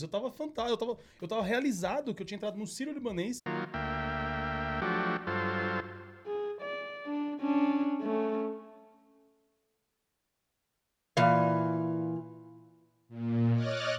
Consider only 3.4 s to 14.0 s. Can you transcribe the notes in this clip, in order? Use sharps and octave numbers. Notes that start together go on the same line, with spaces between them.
D#3 F#3 A#3 F4
D2 A#3 E5 G5
F3 F#3 A3 D4 F#4 G4
G2 F#3 F4 A4 C5
G#4
D5
D4
C#4 D4
A3 C#4
A#2 E3 F5
A#2
C#5 D#5 D6 F6 F#6 A6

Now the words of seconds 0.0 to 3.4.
Eu tava fantástico, eu tava, eu tava realizado que eu tinha entrado no Ciro Libanês,